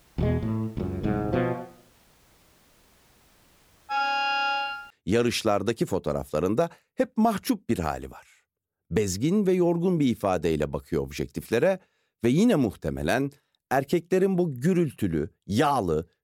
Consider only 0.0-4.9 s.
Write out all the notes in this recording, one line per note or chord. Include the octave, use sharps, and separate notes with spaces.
E2 B2 G#3
A2
C#2 F#2
D#1 C2 G#2
B2 F3
G#5 F6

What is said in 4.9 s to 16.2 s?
yarışlardaki fotoğraflarında hep mahcup bir hali var. Bezgin ve yorgun bir ifadeyle bakıyor objektiflere ve yine muhtemelen erkeklerin bu gürültülü, yağlı,